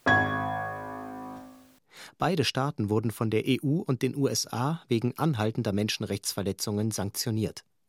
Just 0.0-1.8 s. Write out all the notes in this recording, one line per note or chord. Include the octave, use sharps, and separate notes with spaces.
G#1 G#6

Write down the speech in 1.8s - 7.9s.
Beide Staaten wurden von der EU und den USA wegen anhaltender Menschenrechtsverletzungen sanktioniert.